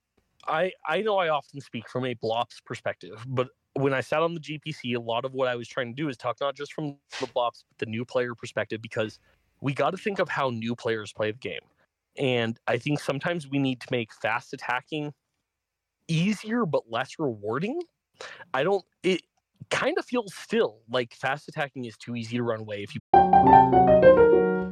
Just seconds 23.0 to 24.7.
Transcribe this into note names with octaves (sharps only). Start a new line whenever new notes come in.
F#3 G5
G5
C3 A5
G5
F#3 F#5
D#5
D#3 C5
A#4
F#3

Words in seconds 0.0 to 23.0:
I I know I often speak from a Blops perspective, but when I sat on the GPC, a lot of what I was trying to do is talk not just from the Blops, but the new player perspective, because we got to think of how new players play the game. And I think sometimes we need to make fast attacking easier but less rewarding. I don't. It kind of feels still like fast attacking is too easy to run away if you